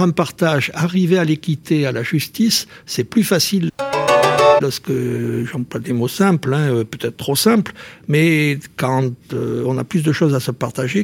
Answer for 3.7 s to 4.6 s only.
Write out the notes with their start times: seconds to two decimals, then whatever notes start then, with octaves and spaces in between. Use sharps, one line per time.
3.79 C#4
3.93 D3 E4
4.08 B3 D4 F#4
4.23 D3 E4 G4
4.38 D4 F#4 A4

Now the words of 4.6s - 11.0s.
lorsque, j'emploie des mots simples, hein, euh, peut-être trop simples, mais quand euh, on a plus de choses à se partager